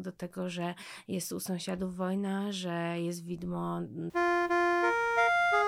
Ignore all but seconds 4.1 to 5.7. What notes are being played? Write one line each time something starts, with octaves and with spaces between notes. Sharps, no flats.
F4
F4
A#4
F5
G#4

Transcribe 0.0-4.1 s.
Do tego, że jest u sąsiadów wojna, że jest widmo